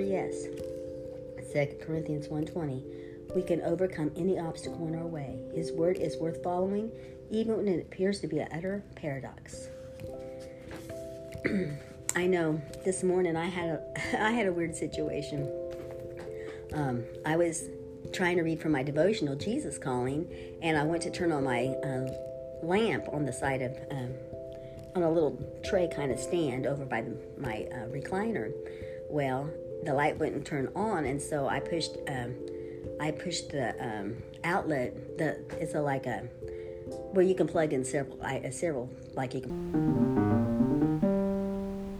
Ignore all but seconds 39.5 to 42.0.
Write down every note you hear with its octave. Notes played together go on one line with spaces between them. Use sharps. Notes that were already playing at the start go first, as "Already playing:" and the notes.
Already playing: F3
D#3
C3
A#2
C3
G#2
A#2
A#2
C3
D3
D#3
G3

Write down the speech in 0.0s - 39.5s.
yes, 2 Corinthians 1:20, we can overcome any obstacle in our way. His word is worth following even when it appears to be an utter paradox. I know this morning I had a I had a weird situation. Um, I was trying to read from my devotional, Jesus Calling, and I went to turn on my uh, lamp on the side of, um, on a little tray kind of stand over by the, my uh, recliner. Well, the light wouldn't turn on, and so I pushed, um, I pushed the um, outlet. The it's a like a where you can plug in several, I, uh, several like you can